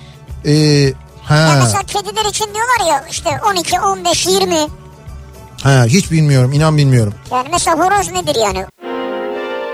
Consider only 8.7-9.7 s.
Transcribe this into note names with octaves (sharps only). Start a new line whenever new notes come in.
G#3 B3 C4 F4 A#4
A#4 C5 D5 A5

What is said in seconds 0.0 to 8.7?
Ee, Ya ha, mesela kediler için diyorlar ya işte 12, 15, 20. ha, hiç bilmiyorum inan bilmiyorum. Yani mesela horoz nedir yani?